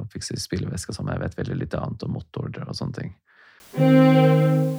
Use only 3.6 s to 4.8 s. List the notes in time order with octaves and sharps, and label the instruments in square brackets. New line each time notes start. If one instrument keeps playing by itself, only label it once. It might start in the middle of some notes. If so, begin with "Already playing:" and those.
[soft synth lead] D#3 [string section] C4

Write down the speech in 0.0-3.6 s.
og fikser spillevæske og sånn, jeg vet veldig lite annet om motorer og sånne ting.